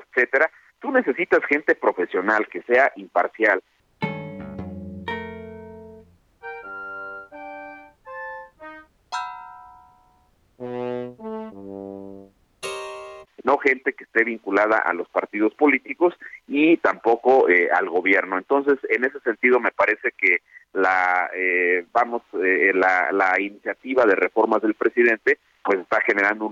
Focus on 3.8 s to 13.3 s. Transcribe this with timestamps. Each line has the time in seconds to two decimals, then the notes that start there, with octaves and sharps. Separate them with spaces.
4.02 G2 D#3 G3 G#3 C#4 A4
4.39 D2
4.58 F2
5.08 A3 A#4
6.42 A#4 G5
6.63 G2 F6
7.32 D4 G5
8.06 C5 A5
8.60 D#4
9.12 F#5 A#5 B5 E6 F6 G6
10.60 B2
11.19 A3
11.52 G2
12.63 G4 A#4 C5 C#5 D#5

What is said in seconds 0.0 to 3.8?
etcétera. Tú necesitas gente profesional que sea imparcial,